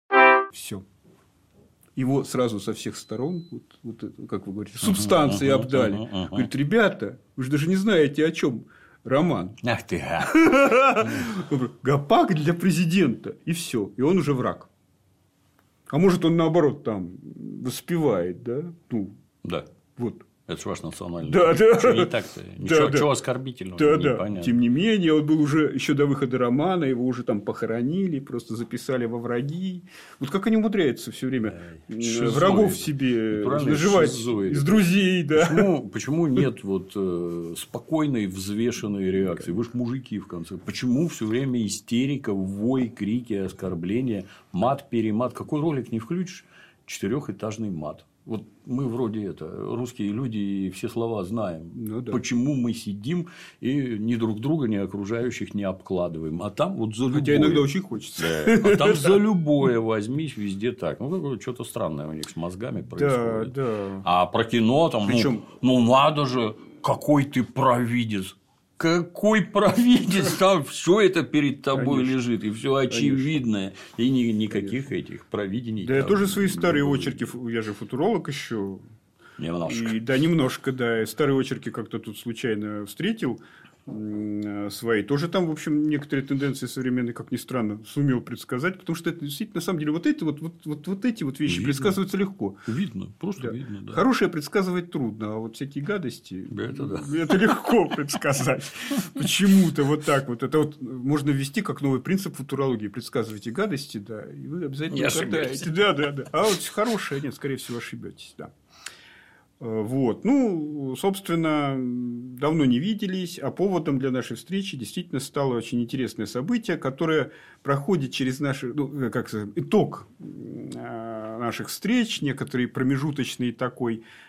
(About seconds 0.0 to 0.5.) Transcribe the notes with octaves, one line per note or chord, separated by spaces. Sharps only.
C4 E4 G4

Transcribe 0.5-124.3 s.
Все. Его сразу со всех сторон, вот, вот, как вы говорите, субстанции обдали. Говорит, ребята, вы же даже не знаете, о чем роман. Ах ты, Гопак для президента. И все. И он уже враг. А может, он наоборот там воспевает, да? Ну, да. Вот. Это же ваш национальный. Да, да. Что не так-то? Ничего, да, да. чего оскорбительного? Да, да. Понятно. Тем не менее, он был уже еще до выхода романа, его уже там похоронили, просто записали во враги. Вот как они умудряются все время Шизоид. врагов себе наживать из друзей, да. Почему, почему нет вот э, спокойной, взвешенной реакции? Вы же мужики в конце. Почему все время истерика, вой, крики, оскорбления, мат, перемат? Какой ролик не включишь? Четырехэтажный мат. Вот мы вроде это, русские люди, и все слова знаем. Ну, да. Почему мы сидим и ни друг друга, ни окружающих не обкладываем. А там вот за любое. Хотя иногда очень хочется. Да. А там за любое возьмись, везде так. Ну, что-то странное у них с мозгами происходит. Да, да. А про кино там, Причем... ну, ну надо же, какой ты провидец какой провидец, там все это перед тобой Конечно. лежит, и все очевидное, Конечно. и ни, никаких Конечно. этих провидений. Да, я тоже свои старые очерки, я же футуролог еще. Немножко. И, да, немножко, да. Старые очерки как-то тут случайно встретил. Э, свои. Тоже там, в общем, некоторые тенденции современные, как ни странно, сумел предсказать, потому что это действительно, на самом деле, вот эти вот, вот, вот, вот эти вот вещи видно. предсказываются легко. Видно, просто да. видно. Да. Хорошее предсказывать трудно, а вот всякие гадости это, да. это легко предсказать. Почему-то вот так вот. Это вот можно ввести как новый принцип футурологии. Предсказывайте гадости, да, и вы обязательно угадаете. Да, да, да. А вот хорошее, нет, скорее всего, ошибетесь, да. Э, вот. Ну, собственно, давно не виделись, а поводом для нашей встречи действительно стало очень интересное событие, которое проходит через наши, ну, э, как сказать, итог э, наших встреч, некоторый промежуточный такой,